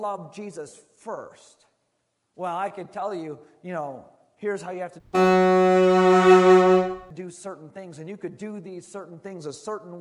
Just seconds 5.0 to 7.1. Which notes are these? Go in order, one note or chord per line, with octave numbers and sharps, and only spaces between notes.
F#3 F#4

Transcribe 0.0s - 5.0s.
love Jesus first, well, I could tell you, you know, here's how you have to